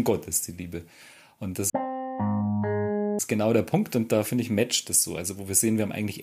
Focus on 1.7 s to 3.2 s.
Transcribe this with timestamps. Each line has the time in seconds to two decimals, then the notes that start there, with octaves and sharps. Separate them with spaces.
1.74 C4
2.19 G#2
2.64 G#3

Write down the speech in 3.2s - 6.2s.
ist genau der Punkt und da finde ich matcht das so. Also wo wir sehen, wir haben eigentlich